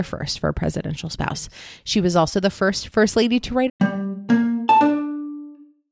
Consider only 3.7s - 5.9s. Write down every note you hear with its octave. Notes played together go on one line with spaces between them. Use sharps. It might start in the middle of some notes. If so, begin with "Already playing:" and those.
G3
A#3
A5
D4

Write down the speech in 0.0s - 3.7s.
first for a presidential spouse. She was also the first First Lady to write